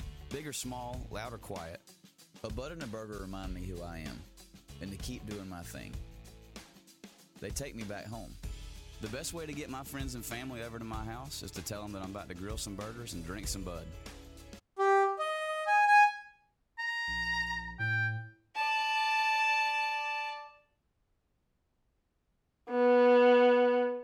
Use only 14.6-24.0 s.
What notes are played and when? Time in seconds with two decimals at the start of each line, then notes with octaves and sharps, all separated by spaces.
14.79 G4
15.19 D#5
15.67 G#5
15.87 G#5
16.79 A#5
17.07 A#1
17.79 A2 G5
18.55 D5 A5
22.71 B3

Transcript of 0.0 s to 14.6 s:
big or small, loud or quiet, a Bud and a burger remind me who I am and to keep doing my thing. They take me back home. The best way to get my friends and family over to my house is to tell them that I'm about to grill some burgers and drink some Bud.